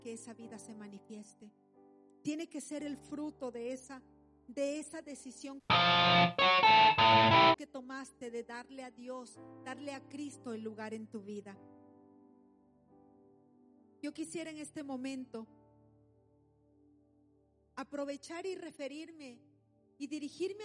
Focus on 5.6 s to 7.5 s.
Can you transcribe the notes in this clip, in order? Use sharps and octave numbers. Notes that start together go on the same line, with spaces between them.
B1 F3
F#4 C#5
D#3 A4
A2
E4 G4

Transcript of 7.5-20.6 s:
que tomaste de darle a Dios, darle a Cristo el lugar en tu vida. Yo quisiera en este momento aprovechar y referirme y dirigirme